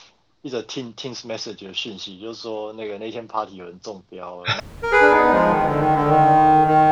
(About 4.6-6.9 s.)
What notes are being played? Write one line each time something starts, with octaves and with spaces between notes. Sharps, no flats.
A#4
G#4 B4
D4
B3 D#4
F3 G#3
D#3
D3
D#3
D3
D#3
D#3